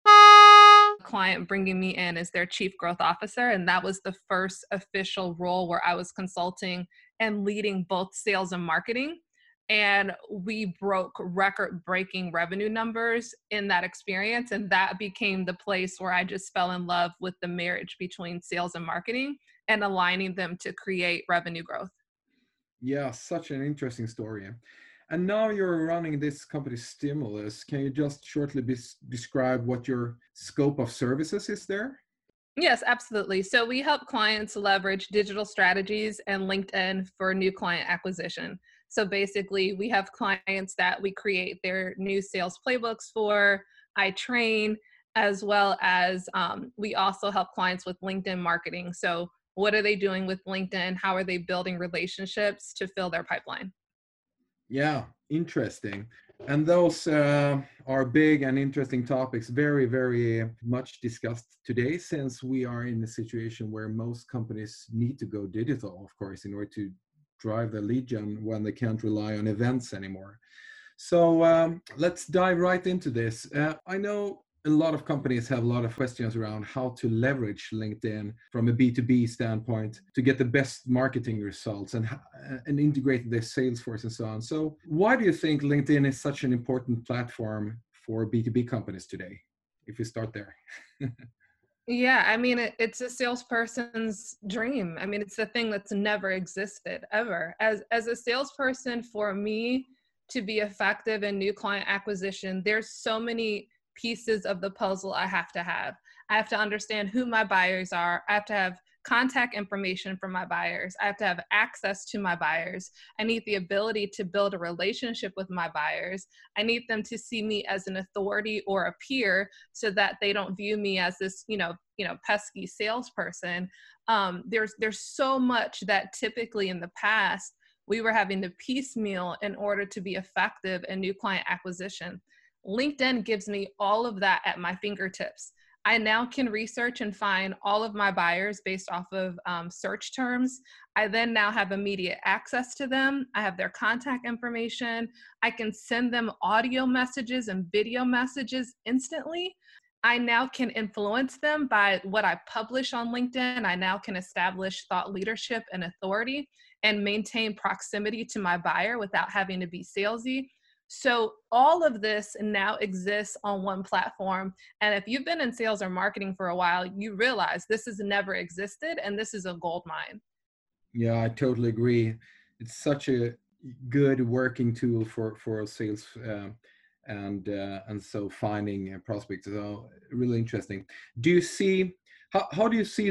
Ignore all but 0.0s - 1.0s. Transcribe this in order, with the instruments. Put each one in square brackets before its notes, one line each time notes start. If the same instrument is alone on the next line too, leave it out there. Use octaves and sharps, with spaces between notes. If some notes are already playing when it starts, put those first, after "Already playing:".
[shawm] G#4